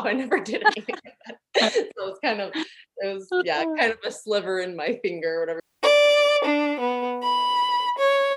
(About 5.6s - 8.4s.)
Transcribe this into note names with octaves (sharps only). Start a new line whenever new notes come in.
D5
D4
B3
B5
C#5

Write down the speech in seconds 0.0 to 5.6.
I never did anything so it's kind of it was yeah, kind of a sliver in my finger, whatever